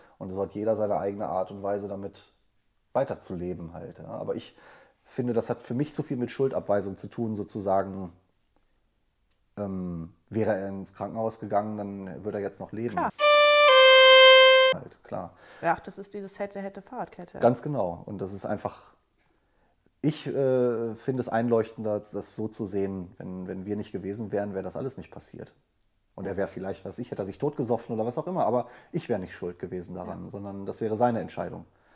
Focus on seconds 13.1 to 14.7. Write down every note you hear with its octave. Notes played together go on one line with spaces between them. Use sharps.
D5
C5